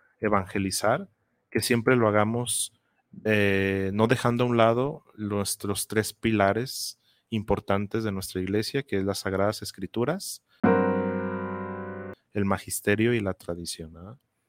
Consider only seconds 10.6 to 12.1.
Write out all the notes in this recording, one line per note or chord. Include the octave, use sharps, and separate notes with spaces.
G2 F#3 C4 F#4 A#4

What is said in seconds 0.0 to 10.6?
evangelizar, que siempre lo hagamos eh, no dejando a un lado nuestros tres pilares importantes de nuestra iglesia, que es las Sagradas Escrituras,